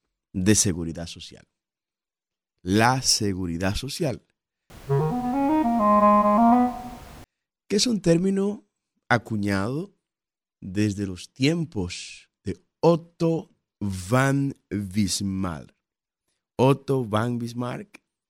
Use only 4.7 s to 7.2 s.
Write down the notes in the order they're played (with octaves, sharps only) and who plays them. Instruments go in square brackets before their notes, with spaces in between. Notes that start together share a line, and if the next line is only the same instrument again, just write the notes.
[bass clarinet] C#3
D#3
B3
B3
C#4
D#4
A#3
G#3
G#3
G#3
A#3
B3